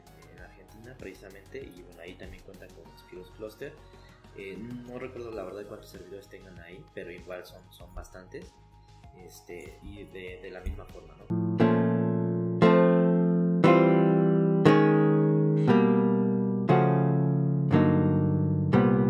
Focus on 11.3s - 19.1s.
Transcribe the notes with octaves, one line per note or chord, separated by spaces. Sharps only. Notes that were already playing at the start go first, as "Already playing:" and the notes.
Already playing: A2 F3
A#2 F3 A3 C#4
F3 A3 C4
E3 G3 C4 F4
D#3 G#3 C#4
B2 G3 A#3
C#3 F3 A3 C#4 F#4
G2 D3 F#3 A#3 D#4
C2 A#2 G3 B3